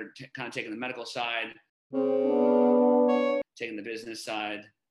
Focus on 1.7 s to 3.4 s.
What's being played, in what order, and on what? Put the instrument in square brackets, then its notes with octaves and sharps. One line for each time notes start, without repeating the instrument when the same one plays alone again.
[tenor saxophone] C#3 [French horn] C4
[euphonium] B3 [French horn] D4
[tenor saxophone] C#5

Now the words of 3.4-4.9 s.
taking the business side.